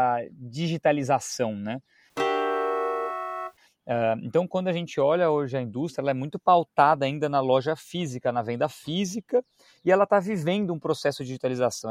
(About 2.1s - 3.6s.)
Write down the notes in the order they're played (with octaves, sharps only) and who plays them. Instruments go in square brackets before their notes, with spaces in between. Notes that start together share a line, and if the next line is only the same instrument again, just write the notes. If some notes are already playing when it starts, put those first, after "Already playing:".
[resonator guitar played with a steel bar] D4 G4 [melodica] F#4 E5 [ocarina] A#4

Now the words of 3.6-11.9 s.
Uh, então, quando a gente olha hoje a indústria, ela é muito pautada ainda na loja física, na venda física, e ela está vivendo um processo de digitalização.